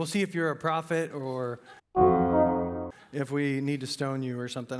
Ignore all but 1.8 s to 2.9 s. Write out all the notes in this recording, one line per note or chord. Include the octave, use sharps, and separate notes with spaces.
F2 F#4
D#4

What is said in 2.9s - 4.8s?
if we need to stone you or something.